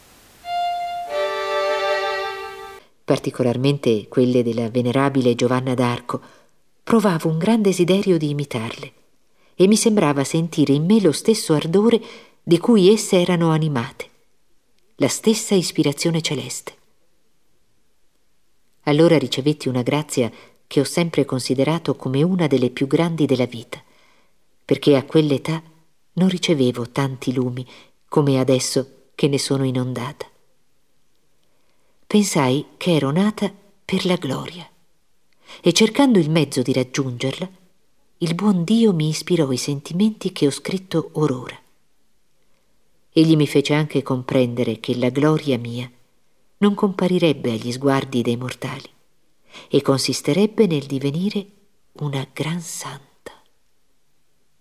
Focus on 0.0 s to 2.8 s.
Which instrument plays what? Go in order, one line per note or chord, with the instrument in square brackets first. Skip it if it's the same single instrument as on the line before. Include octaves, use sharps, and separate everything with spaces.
[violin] F5
[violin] G4 A4 [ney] D5